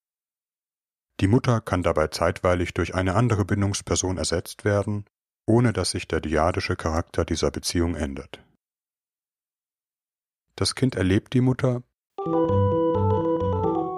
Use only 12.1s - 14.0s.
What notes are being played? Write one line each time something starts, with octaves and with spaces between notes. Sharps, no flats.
G4
E3
B4
G2 B4
E3
G2 A4
B4
E3
B4
F#2 B4
A4
E3 G4
F#4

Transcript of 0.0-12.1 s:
Die Mutter kann dabei zeitweilig durch eine andere Bindungsperson ersetzt werden, ohne dass sich der dyadische Charakter dieser Beziehung ändert. Das Kind erlebt die Mutter,